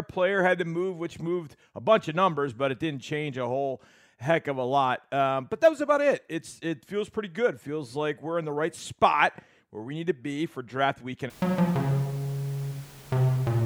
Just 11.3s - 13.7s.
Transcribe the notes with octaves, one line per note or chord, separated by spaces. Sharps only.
F#3
F3
C#3
C3
A#2